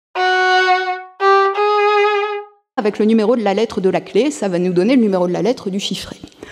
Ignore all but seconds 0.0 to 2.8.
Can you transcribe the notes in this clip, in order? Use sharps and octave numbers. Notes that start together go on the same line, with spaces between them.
F#4
G4
G#4